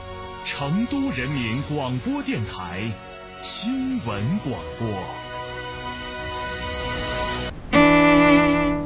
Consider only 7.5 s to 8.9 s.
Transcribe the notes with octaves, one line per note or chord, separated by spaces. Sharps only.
E3 D4